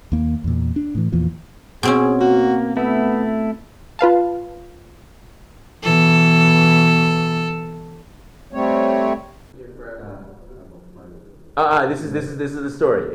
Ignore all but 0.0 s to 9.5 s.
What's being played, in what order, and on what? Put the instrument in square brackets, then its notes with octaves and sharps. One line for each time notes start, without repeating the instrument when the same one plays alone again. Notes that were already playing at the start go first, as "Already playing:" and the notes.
[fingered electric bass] D#2 A#3
E2 A#2
D4
A2 E3
E2 A#2 E3 F3
[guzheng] B2 C4 C#4 [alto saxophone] G#4
[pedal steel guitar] A#3 [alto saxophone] F#4
[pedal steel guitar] A3 E4 [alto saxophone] B3
[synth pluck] F4 B4 F5 A5
[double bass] B2 E3 [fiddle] A4
[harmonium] G3 A3 C4 C#5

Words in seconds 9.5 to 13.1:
You're correct. Uh, Uh, uh, this is this is this is the story.